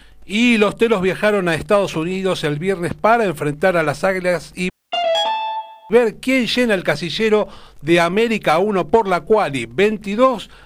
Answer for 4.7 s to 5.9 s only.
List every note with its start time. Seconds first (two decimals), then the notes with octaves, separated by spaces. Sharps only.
4.93 F5
5.04 E5
5.15 G#5
5.26 A5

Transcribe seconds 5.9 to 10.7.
ver quién llena el casillero de América 1 por la quali. 22